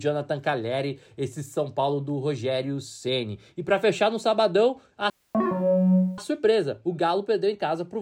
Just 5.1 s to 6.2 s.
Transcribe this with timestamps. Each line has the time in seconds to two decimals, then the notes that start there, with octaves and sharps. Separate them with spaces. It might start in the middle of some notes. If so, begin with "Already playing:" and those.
5.35 A3
5.40 F#4
5.46 F4
5.51 F#3